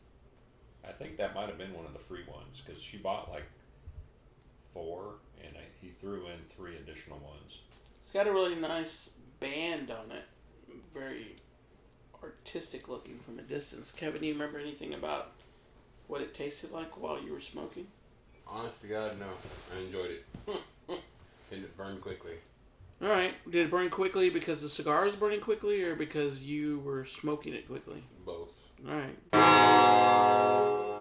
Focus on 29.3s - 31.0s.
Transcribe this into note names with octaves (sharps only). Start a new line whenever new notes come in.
G#2 B2 G#4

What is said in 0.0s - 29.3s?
I think that might have been one of the free ones because she bought like four, and I, he threw in three additional ones. It's got a really nice band on it. Very artistic looking from a distance. Kevin, do you remember anything about what it tasted like while you were smoking? Honest to God, no. I enjoyed it. and it burned quickly. All right. Did it burn quickly because the cigar was burning quickly or because you were smoking it quickly? Both. All right.